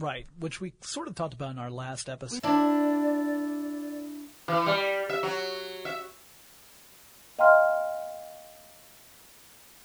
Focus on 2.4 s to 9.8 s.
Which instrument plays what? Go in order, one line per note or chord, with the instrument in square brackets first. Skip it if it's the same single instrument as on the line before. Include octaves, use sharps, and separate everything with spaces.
[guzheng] D4 E4 [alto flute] D5
[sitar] E3
G3
E5
F#3
E5
[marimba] D#5 F5 G5 A#5 C6 F6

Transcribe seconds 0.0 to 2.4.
Right, which we sort of talked about in our last episode.